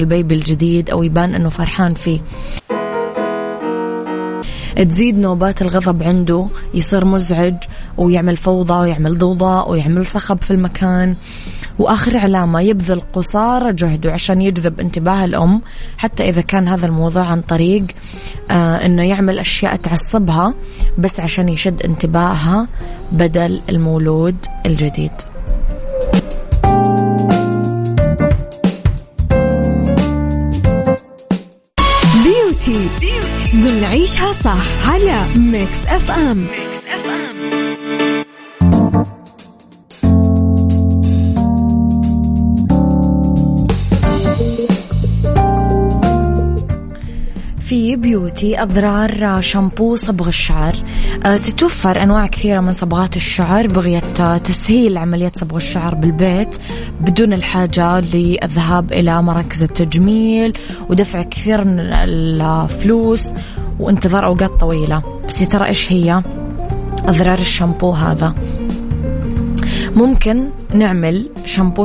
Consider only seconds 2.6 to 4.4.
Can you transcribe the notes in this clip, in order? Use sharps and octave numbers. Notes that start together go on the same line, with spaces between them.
E3 G#3 B3 E4 B4
A#4
E3 G#3 B3 E4 B4
F#3 A#3 D#4
F#3 A#3 D#4